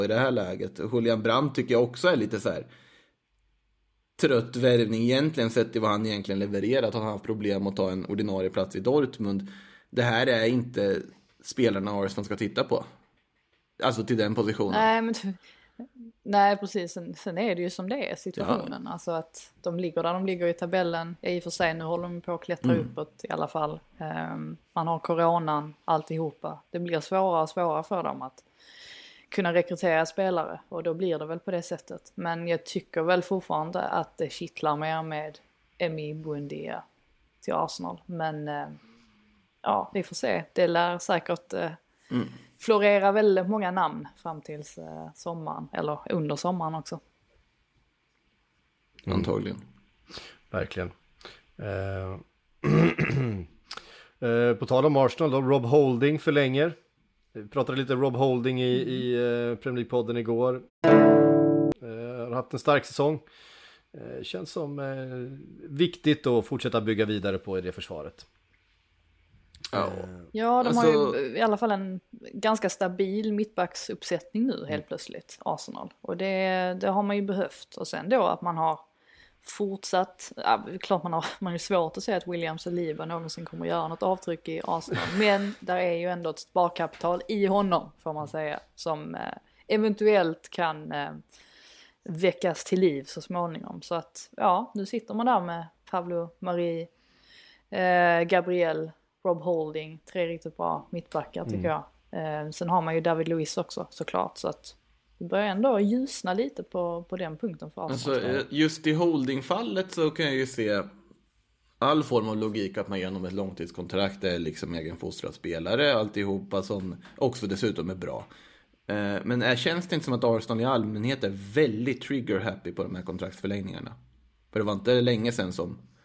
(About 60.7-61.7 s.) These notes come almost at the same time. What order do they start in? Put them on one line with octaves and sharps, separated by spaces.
E3 D3 A2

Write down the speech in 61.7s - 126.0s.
Eh, har haft en stark säsong. Eh, känns som viktigt att fortsätta bygga vidare på i det försvaret. Ja. Ja, de Alltså- har ju i alla fall en ganska stabil mittbacksuppsättning nu helt plötsligt, Arsenal. Och det, det har man ju behövt. Och sen då att man har fortsatt, ja, klart man har, man är svårt att säga att Williams och Liba någonsin kommer göra något avtryck i Arsenal. Men där är ju ändå ett sparkapital i honom, får man säga, som eh, eventuellt kan eh, väckas till liv så småningom. Så att, ja, nu sitter man där med Pablo Marie, eh, Gabriel, Rob Holding, tre riktigt bra mittbackar tycker jag. Eh, sen har man ju David Luiz också såklart. Så att det börjar ändå ljusna lite på, på den punkten för Arsenal. Alltså, eh, just i holdingfallet så kan jag ju se all form av logik att man genom ett långtidskontrakt är liksom egenfostrad spelare, alltihopa som också dessutom är bra. Eh, Men är, känns det inte som att Arsenal i allmänhet är väldigt trigger-happy på de här kontraktsförlängningarna? För det var inte länge sedan som